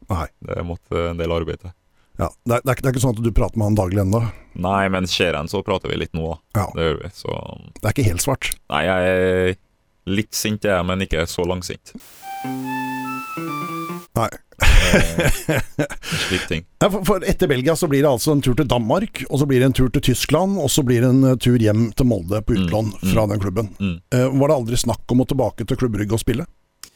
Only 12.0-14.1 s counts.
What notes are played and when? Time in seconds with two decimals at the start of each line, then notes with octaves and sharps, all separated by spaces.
12.24 G5
12.44 C3
12.64 A5
13.06 E6
13.37 E3
13.48 D3 D6
13.61 F3
13.68 E3
13.89 F3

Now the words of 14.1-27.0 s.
Nei. Eh, Slik ting. Ja, for, for etter Belgia så blir det altså en tur til Danmark, og så blir det en tur til Tyskland, og så blir det en eh, tur hjem til Molde på utlån Mm, mm. fra den klubben. Mm. Uh, var det aldri snakk om å tilbake til klubbrygget og spille?